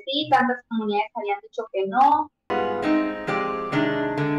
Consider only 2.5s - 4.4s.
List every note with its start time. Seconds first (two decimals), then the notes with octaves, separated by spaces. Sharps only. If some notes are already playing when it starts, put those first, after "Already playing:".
Already playing: G#2 G3 B3 F4 G#4
2.82 G#3 C4 D#4
3.27 F3 G#3 C4 G4 D5
3.72 C3 D#3 G#3 D4 G#4
4.18 D3 G#3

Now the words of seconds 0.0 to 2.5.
sí, tantas comunidades habían dicho que no.